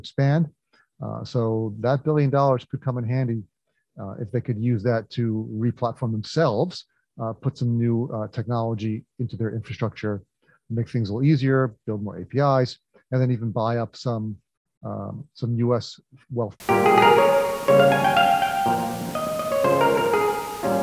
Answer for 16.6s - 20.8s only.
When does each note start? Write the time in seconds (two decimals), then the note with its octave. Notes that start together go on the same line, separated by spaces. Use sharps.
16.69 A#2 G3 A#3 G4
16.86 G#4
16.98 G#4
17.02 A#4
17.18 C#5
17.68 C#3 G3 A#3 C#5
17.80 F5
17.92 G#5
18.04 G5
18.17 F5
18.42 G5
18.66 A#2 F3 A#3
19.15 D#5
19.39 D#5
19.52 C#5
19.64 C#3 G#3 C#4 F4 C5
19.81 A#4
19.97 A#4
20.13 G#4
20.63 A#2 G3 C#4 F4